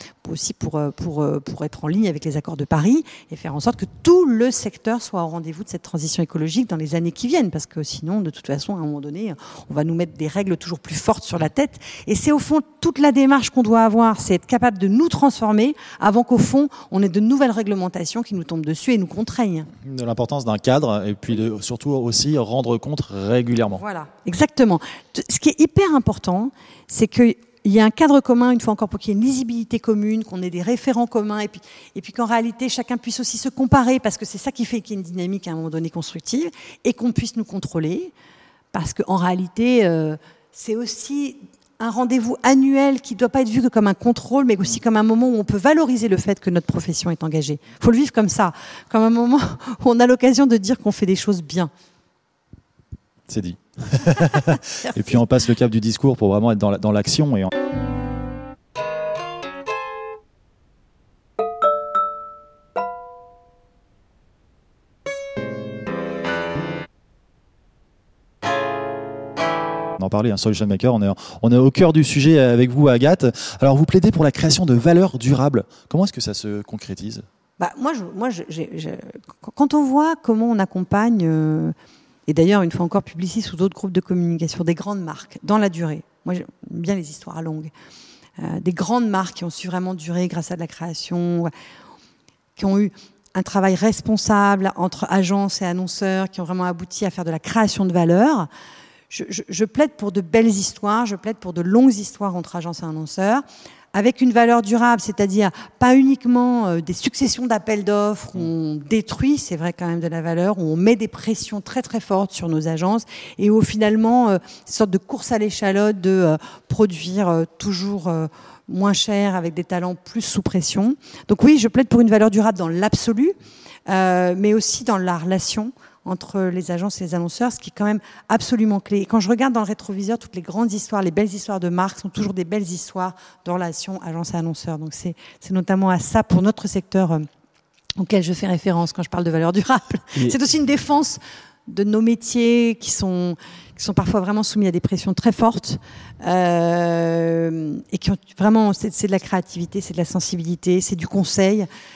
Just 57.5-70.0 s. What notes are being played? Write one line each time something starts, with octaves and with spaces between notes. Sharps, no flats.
C4 D4 F#4 C#5
A1 A2 D#3 B3
D#3 G#3 B3
D#3 F4 F5
F#3 C#4
A4 C5 E5 G#5
A4 F5
D5 E6
E6
B4 F5 B5
C#5
A2 C3 G#3 C5
E2 G3 A#3 C4
F2 D5 F#6
D3 D#3 F3
A2 C#3 A3 F4 G#4
D3 E3 A3 E4 G4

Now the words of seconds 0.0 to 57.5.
pour aussi pour, euh, euh, pour être en ligne avec les accords de Paris et faire en sorte que tout le secteur soit au rendez-vous de cette transition écologique dans les années qui viennent, parce que sinon, de toute façon, à un moment donné, on va nous mettre des règles toujours plus fortes sur la tête. Et c'est au fond toute la démarche qu'on doit avoir, c'est être capable de nous transformer avant qu'au fond, on ait de nouvelles réglementations qui nous tombent dessus et nous contraignent. De l'importance d'un cadre et puis surtout aussi rendre compte régulièrement. Voilà, exactement. Ce qui est hyper important, c'est qu'il y a un cadre commun, une fois encore, pour qu'il y ait une lisibilité commune, qu'on ait des référents communs, et puis, et puis qu'en réalité, chacun puisse aussi se comparer, parce que c'est ça qui fait qu'il y ait une dynamique à un moment donné constructive, et qu'on puisse nous contrôler, parce qu'en réalité, euh, c'est aussi un rendez-vous annuel qui ne doit pas être vu que comme un contrôle, mais aussi comme un moment où on peut valoriser le fait que notre profession est engagée. Il faut le vivre comme ça, comme un moment où on a l'occasion de dire qu'on fait des choses bien. C'est dit. et puis on passe le cap du discours pour vraiment être dans l'action et on